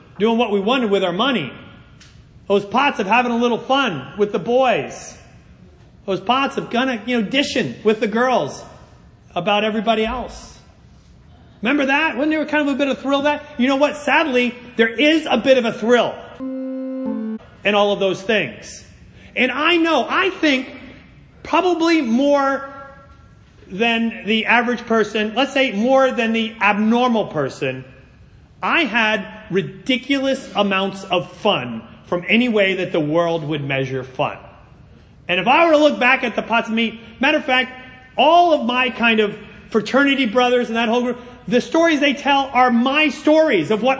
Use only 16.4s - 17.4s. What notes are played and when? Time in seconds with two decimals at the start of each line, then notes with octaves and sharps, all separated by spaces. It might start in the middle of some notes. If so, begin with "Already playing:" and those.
Already playing: C4
17.06 A3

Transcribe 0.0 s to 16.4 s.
doing what we wanted with our money, those pots of having a little fun with the boys. Those pots of gonna, you know, dishing with the girls about everybody else. Remember that? Wasn't there kind of a bit of thrill that? You know what? Sadly, there is a bit of a thrill